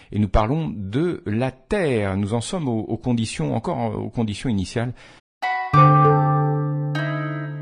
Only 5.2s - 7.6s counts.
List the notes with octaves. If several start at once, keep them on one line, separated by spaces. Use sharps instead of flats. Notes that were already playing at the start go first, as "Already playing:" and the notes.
F#4 B5
D3 G4 C5 D6
A4
D#4 E4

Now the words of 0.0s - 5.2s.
Et nous parlons de la Terre. Nous en sommes aux conditions, encore aux conditions initiales